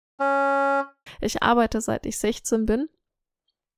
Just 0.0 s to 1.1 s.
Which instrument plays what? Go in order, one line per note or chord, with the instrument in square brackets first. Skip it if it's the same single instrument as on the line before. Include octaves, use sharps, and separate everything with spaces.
[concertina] C#4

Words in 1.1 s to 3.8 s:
Ich arbeite seit ich 16 bin